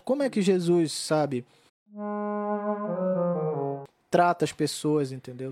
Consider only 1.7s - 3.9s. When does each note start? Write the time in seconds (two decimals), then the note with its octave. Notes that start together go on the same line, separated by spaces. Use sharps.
1.89 G#3
2.87 F3
2.94 F#3
3.15 F3
3.34 D#3
3.45 D#3
3.55 C#3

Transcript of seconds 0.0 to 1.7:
Como é que Jesus, sabe,